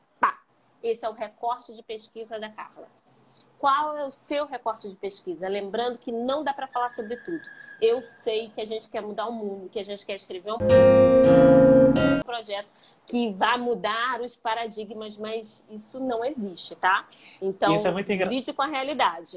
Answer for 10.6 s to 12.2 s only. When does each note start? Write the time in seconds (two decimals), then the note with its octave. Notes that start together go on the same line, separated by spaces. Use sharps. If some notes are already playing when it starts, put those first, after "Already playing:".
Already playing: G#2 F3
10.69 A#3 C4
11.24 D#2 C#3 E3
11.96 C#4 D#4